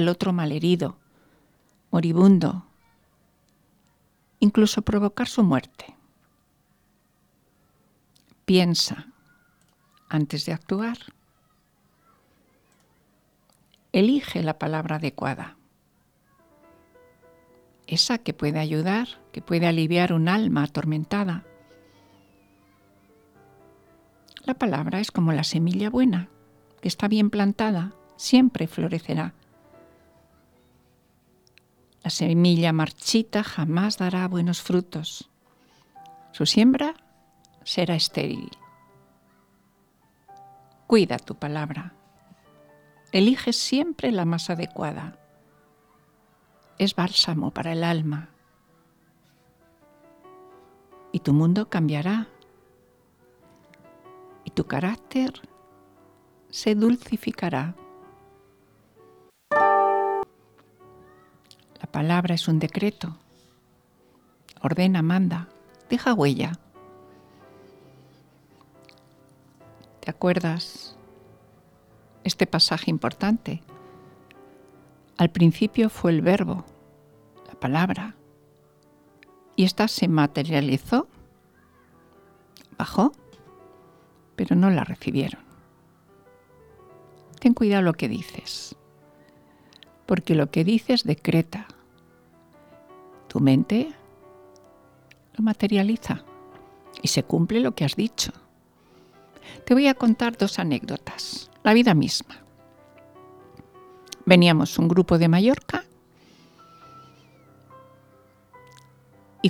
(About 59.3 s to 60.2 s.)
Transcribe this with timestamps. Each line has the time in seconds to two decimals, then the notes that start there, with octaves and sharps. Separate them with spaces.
59.51 D5
59.56 A4
59.60 G4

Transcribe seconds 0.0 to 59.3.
al otro malherido, moribundo, incluso provocar su muerte. Piensa antes de actuar. Elige la palabra adecuada. Esa que puede ayudar, que puede aliviar un alma atormentada. La palabra es como la semilla buena, que está bien plantada, siempre florecerá. La semilla marchita jamás dará buenos frutos. Su siembra será estéril. Cuida tu palabra Elige siempre la más adecuada. Es bálsamo para el alma. Y tu mundo cambiará. Tu carácter se dulcificará.